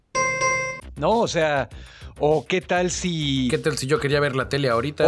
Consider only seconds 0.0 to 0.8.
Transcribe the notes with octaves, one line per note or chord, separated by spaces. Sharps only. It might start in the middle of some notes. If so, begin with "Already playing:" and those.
C5
C5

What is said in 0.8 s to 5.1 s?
No, o sea, o qué tal si... ¿Qué tal si yo quería ver la tele ahorita?